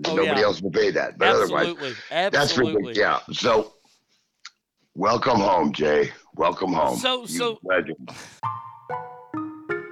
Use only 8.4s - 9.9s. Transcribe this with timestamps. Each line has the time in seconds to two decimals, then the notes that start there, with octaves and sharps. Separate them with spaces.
8.43 A5 A#5 C6 D6
8.90 B4 F#5 A5 B5
9.34 D#4 D#6
9.69 F4 G#4 F6 A6 C#7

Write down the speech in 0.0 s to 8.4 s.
Oh, nobody yeah. else will pay that. But Absolutely. otherwise, that's Absolutely. ridiculous. Yeah. So, welcome home, Jay. Welcome home. So- You so- legend.